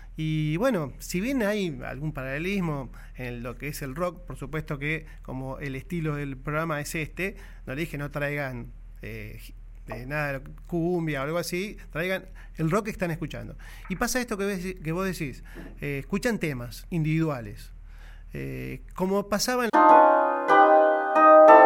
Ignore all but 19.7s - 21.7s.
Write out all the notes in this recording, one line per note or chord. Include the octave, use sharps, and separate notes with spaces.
D4 D#4 F4
C#4 B4
D#4 G4 B4
D#4 D#5
C4 E4 A4 D5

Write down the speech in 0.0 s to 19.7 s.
y bueno, si bien hay algún paralelismo en lo que es el rock, por supuesto que como el estilo del programa es este, no le dije no traigan eh, de nada, de cumbia o algo así, traigan el rock que están escuchando. Y pasa esto que, ves- que vos decís, eh, escuchan temas individuales, eh, como pasaba en